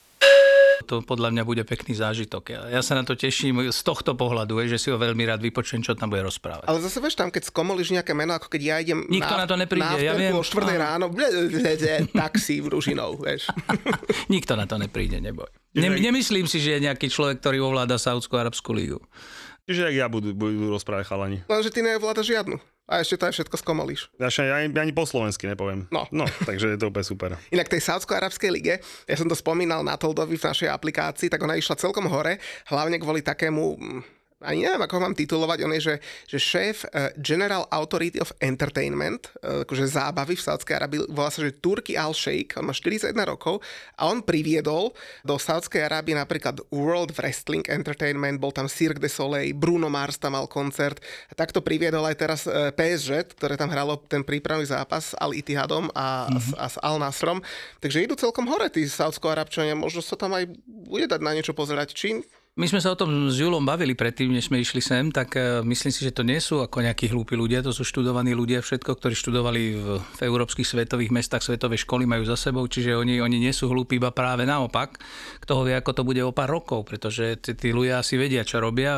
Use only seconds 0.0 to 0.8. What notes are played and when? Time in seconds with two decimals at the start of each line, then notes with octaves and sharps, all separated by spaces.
0.22 C#5